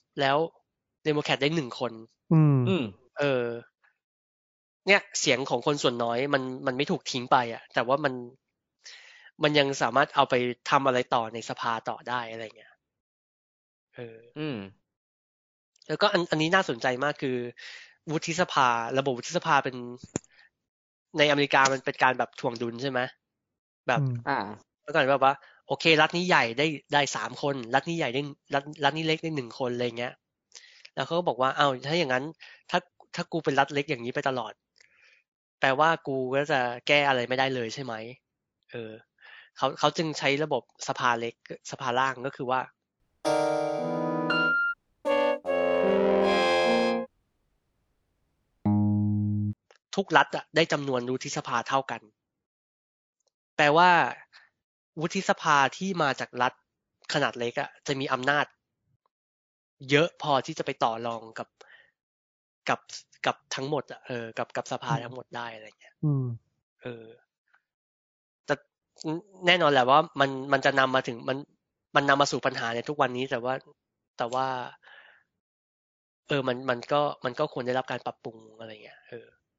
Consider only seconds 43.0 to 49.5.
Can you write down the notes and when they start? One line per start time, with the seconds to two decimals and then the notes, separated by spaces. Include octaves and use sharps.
43.25 D3 D#3 A#4
43.77 E3 B3 D#4
44.30 F6
45.06 B3 D4 C#5
45.46 F2 C#5
45.84 G3
46.24 C5 G5 G#5
46.65 A#3
48.66 G#2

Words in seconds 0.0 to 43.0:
แล้วเดโมแครตได้หนึ่งคนอืมอืมเออเนี่ยเสียงของคนส่วนน้อยมันมันไม่ถูกทิ้งไปอะ แต่ว่ามันมันยังสามารถเอาไปทำอะไรต่อในสภาต่อได้อะไรเงี้ยเออ อืมแล้วก็อันอันนี้น่าสนใจมากคือวุฒิสภาระบบวุฒิสภาเป็นในอเมริกามันเป็นการแบบถ่วงดุลใช่ไหมแบบอืมอ่าเมื่อก่อนแบบว่าโอเค รัฐนี้ใหญ่ได้ได้สามคน รัฐนี้ใหญ่ได้รัฐรัฐนี้เล็กได้หนึ่งคนอะไรเงี้ยแล้วเขาก็บอกว่าอ้าวถ้าอย่างนั้นถ้าถ้ากูเป็นรัฐเล็กอย่างนี้ไปตลอดแปลว่ากูก็จะแก้อะไรไม่ได้เลยใช่ไหมเออเขาเขาจึงใช้ระบบสภาเล็กสภาล่างก็คือว่า